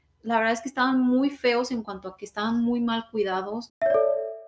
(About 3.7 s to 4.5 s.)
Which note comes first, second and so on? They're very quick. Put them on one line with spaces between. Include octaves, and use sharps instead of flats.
E5 C#5 D5 A4